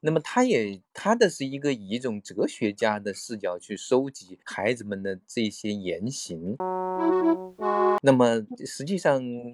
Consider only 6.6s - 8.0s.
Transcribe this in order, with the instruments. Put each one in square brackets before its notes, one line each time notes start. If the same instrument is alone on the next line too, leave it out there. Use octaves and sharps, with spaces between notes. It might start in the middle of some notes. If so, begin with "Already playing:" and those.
Already playing: [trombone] F#3
[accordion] E4
F#4
E4
[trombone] G#3 [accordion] F#4